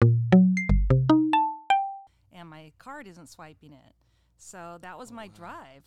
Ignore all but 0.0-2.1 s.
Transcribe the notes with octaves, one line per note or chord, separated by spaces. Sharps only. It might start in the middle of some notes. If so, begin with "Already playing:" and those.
A#2
F#3
C7
G1
C3
D#4
A5
G5